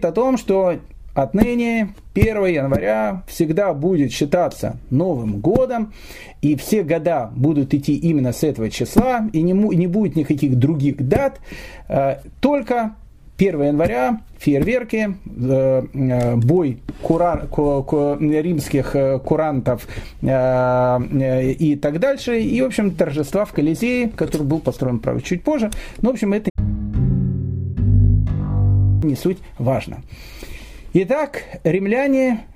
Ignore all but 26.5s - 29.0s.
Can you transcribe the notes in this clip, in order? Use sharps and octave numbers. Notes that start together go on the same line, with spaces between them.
G#2
F#2 C3
G1 D#2
G1 G2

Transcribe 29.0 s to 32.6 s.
не суть важно. Итак, римляне